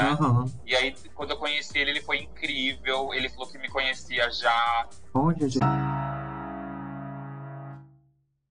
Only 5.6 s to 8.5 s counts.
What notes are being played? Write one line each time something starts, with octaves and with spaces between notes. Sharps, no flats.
C2 C#3 F#5 A#5 E6